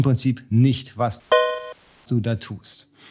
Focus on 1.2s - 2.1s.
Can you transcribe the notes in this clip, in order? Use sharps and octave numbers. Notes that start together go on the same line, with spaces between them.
B4 D#5 C6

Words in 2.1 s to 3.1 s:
du da tust.